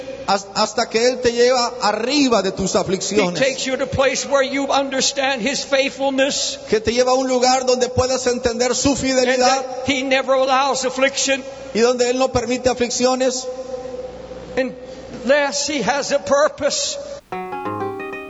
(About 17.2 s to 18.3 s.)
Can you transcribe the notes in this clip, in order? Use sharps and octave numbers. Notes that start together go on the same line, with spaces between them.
F#3
C#4
G#2
G4
D#5
D#5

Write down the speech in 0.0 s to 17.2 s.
Has- hasta que Él te lleva arriba de tus aflicciones. Que te lleva a un lugar donde puedas entender su fidelidad that He never allows affliction y donde Él no permite aflicciones unless He has a purpose.